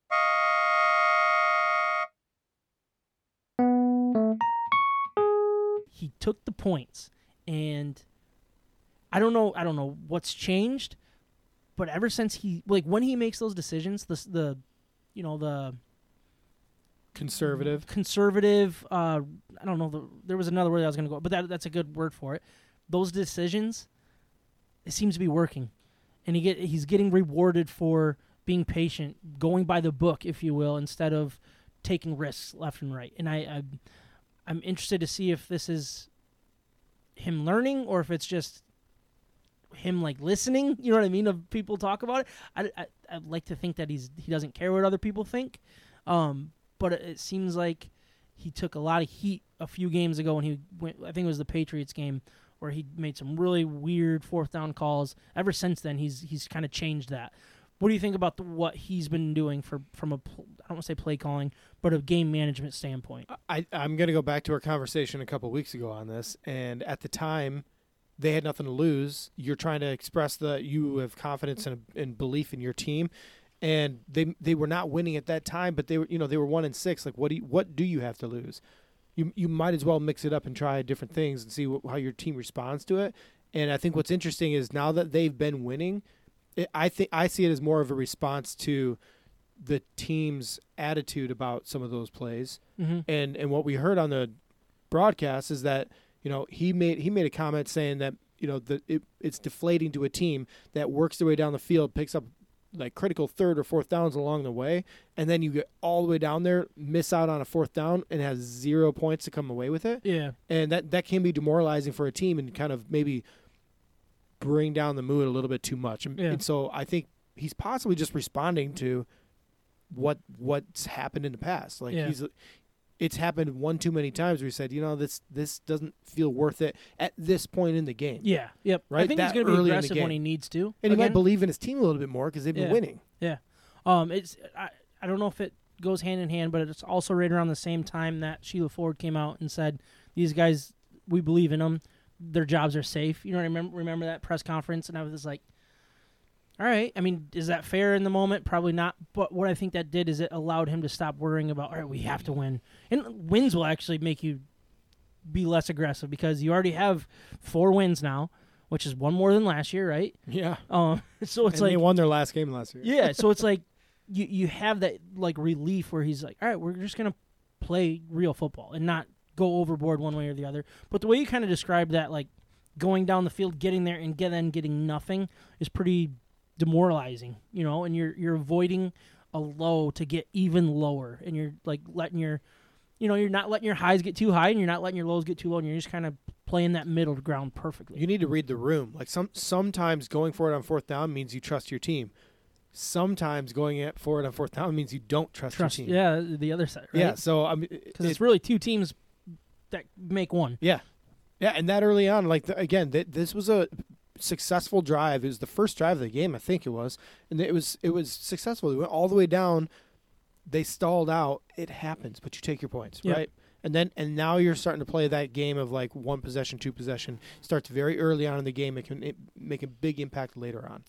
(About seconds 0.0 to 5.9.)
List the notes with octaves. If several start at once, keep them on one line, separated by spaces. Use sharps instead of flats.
D#5 F5 C#6
B3
A3
A#5
C#6
G#4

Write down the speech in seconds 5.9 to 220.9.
he took the points, and I don't know. I don't know what's changed, but ever since he like when he makes those decisions, the the you know the Conservative. conservative. Uh, I don't know. The, there was another word I was going to go, but that that's a good word for it. Those decisions, it seems to be working, and he get he's getting rewarded for being patient, going by the book, if you will, instead of taking risks left and right. And I, I I'm interested to see if this is him learning or if it's just him like listening. You know what I mean? Of people talk about it. I, I I'd like to think that he's he doesn't care what other people think. Um, but it, seems like he took a lot of heat a few games ago when he went. I think it was the Patriots game where he made some really weird fourth down calls. Ever since then, he's he's kind of changed that. What do you think about the, what he's been doing for from a I don't want to say play calling, but a game management standpoint? I, I'm going to go back to our conversation a couple weeks ago on this, and at the time, they had nothing to lose. You're trying to express that you have confidence and, and belief in your team, and they they were not winning at that time, but they were you know they were one and six. Like what do you, what do you have to lose? You you might as well mix it up and try different things and see wh- how your team responds to it. And I think what's interesting is now that they've been winning, it, I think I see it as more of a response to the team's attitude about some of those plays Mm-hmm. and and what we heard on the broadcast is that you know he made he made a comment saying that you know that it, it's deflating to a team that works their way down the field picks up like critical third or fourth downs along the way and then you get all the way down there miss out on a fourth down and has zero points to come away with it Yeah, and that that can be demoralizing for a team and kind of maybe bring down the mood a little bit too much and, Yeah. and so i think he's possibly just responding to what what's happened in the past like Yeah. he's it's happened one too many times where he said you know this this doesn't feel worth it at this point in the game yeah, yep. Right. I think he's going to be aggressive when he needs to. and he might believe in his team a little bit more because they've been Yeah. winning Yeah. Um, it's I, I don't know if it goes hand in hand, but it's also right around the same time that Sheila Ford came out and said these guys we believe in them, their jobs are safe. You know, I remember remember that press conference, and I was just like, all right. I mean, is that fair in the moment? Probably not. But what I think that did is it allowed him to stop worrying about all right, we have to win, and wins will actually make you be less aggressive because you already have four wins now, which is one more than last year, right? yeah Um, so it's and like they won their last game last year yeah, so it's like you you have that like relief where he's like, all right, we're just gonna play real football and not go overboard one way or the other. But the way you kind of described that, like going down the field, getting there, and get, then getting nothing, is pretty demoralizing. You know, and you're you're avoiding a low to get even lower, and you're like letting your you know, you're not letting your highs get too high, and you're not letting your lows get too low, and you're just kind of playing that middle ground perfectly. You need to read the room. Like some sometimes going for it on fourth down means you trust your team. Sometimes going at for it on fourth down means you don't trust, Trust, your team. yeah, the other side, right? Yeah. So I mean, because it's really two teams that make one. yeah, yeah, and that early on, like the, again, th- this was a successful drive. It was the first drive of the game, I think it was, and it was it was successful. They went all the way down. They stalled out. It happens, but you take your points, Yeah. right? And then and now you're starting to play that game of like one possession, two possession. Starts very early on in the game. It can it make a big impact later on.